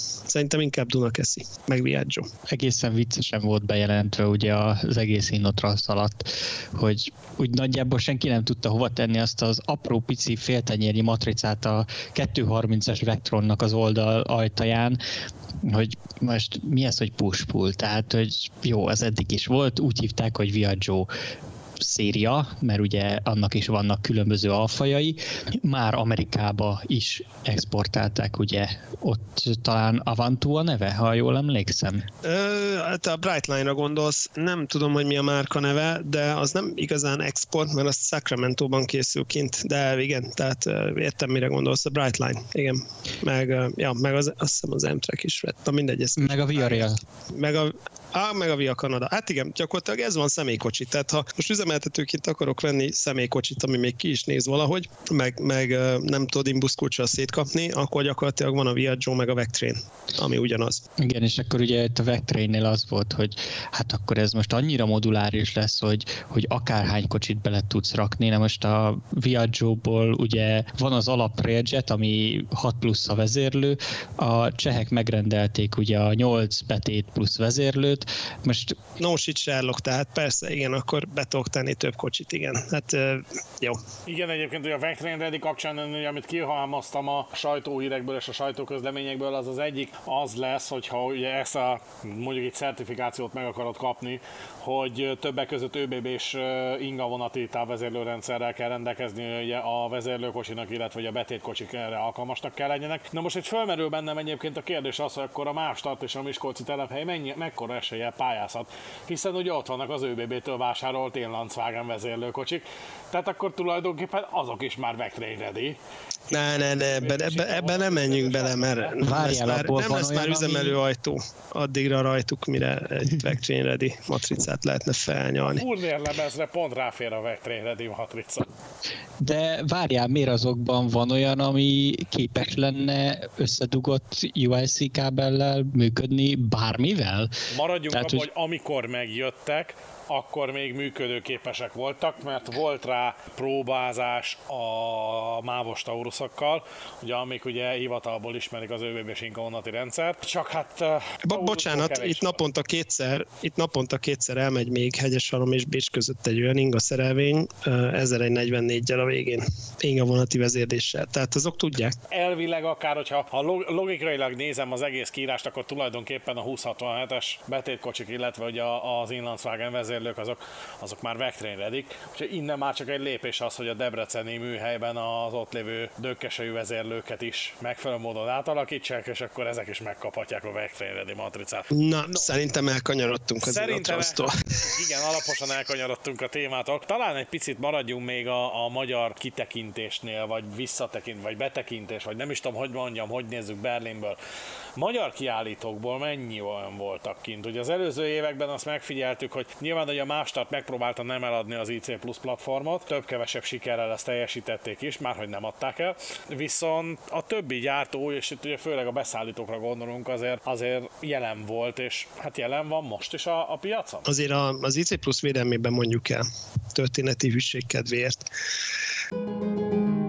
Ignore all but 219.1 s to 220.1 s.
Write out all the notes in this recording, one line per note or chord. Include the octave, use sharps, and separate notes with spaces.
G#3 B4
B2 G#4
G#3 C5
G#3 G#4
G#3 G4
D#3